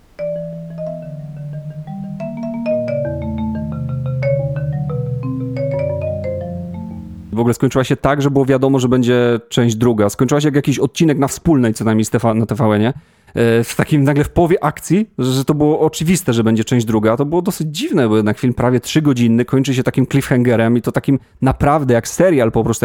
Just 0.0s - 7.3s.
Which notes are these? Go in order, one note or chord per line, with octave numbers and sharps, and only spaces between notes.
E3 D5
E3
E3
E3
D#5
B3 E5
D3
F#3
D3
D#3
D#3
G3
D#3
A#3 E5
A#3
E5
A#3
D#5
A#2
C#3 D5
E2
A3
A3
D#3
C3
C3
C3
D3 C#5
D#2
D3
F#3
B2
B2
C4
B2
D3 C#5
F#2 C#5
D5
F#2
D#5
G3
F2 C5
F3
F2
A3
D#2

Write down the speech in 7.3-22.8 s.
W ogóle skończyła się tak, że było wiadomo, że będzie część druga. Skończyła się jak jakiś odcinek na wspólnej, co najmniej na TVN-ie. E, w takim nagle w połowie akcji, że to było oczywiste, że będzie część druga. To było dosyć dziwne, bo jednak film prawie trzygodzinny kończy się takim cliffhangerem i to takim naprawdę jak serial po prostu.